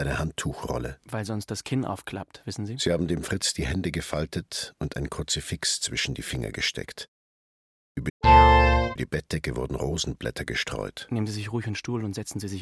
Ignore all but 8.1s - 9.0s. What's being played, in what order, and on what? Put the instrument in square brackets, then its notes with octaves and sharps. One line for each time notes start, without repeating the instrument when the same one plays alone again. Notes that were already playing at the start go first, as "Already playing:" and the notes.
[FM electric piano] C#2 [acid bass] A#2 [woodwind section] A4 A5 [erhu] C5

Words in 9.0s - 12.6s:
die Bettdecke wurden Rosenblätter gestreut. Nehmen Sie sich ruhig einen Stuhl und setzen Sie sich